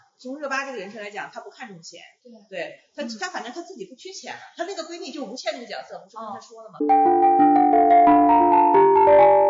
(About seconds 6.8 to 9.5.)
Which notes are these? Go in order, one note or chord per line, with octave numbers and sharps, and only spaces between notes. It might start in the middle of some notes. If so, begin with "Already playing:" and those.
Already playing: D4 A4
G5
F4 F#5
G5
D4 G5
F#5
A4 F5
F5
D4 B5
A#5
F4
A5
G4 A#5
A5
D5
G#5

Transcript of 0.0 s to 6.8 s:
从热巴这个人设来讲，他不看重钱，对，对他他反正他自己不缺钱了，他那个闺蜜就吴倩这个角色，不是跟他说了吗？